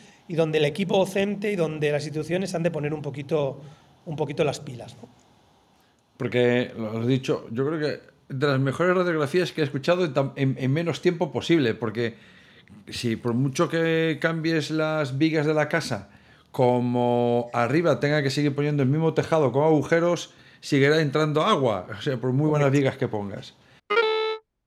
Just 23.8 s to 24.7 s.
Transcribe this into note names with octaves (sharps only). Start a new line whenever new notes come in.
G#4
A#4
A4